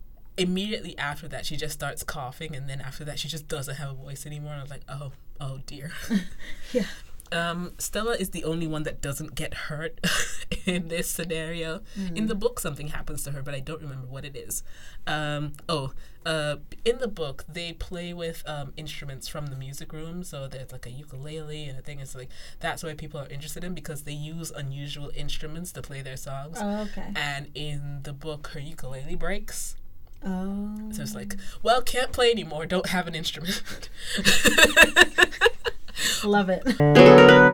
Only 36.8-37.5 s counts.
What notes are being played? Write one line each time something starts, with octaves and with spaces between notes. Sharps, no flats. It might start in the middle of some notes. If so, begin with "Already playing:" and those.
Already playing: D3
F#3 B3 G#4
A4
A#4
B4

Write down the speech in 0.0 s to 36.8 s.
immediately after that, she just starts coughing, and then after that, she just doesn't have a voice anymore. And I was like, oh, oh dear. Yeah. Um, Stella is the only one that doesn't get hurt in this scenario. In the book, something happens to her, but I don't remember what it is. Um, oh, uh, in the book, they play with um, instruments from the music room. So there's like a ukulele and a thing. It's like that's why people are interested in because they use unusual instruments to play their songs. Oh, okay. And in the book, her ukulele breaks. Oh. So it's like, well, can't play anymore. Don't have an instrument. Love it.